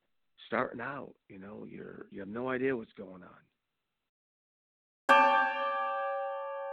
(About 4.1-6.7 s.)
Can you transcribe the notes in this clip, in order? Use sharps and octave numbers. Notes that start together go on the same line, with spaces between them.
C#5 G5 A5 D6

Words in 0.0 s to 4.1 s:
starting out. You know, you're you have no idea what's going on.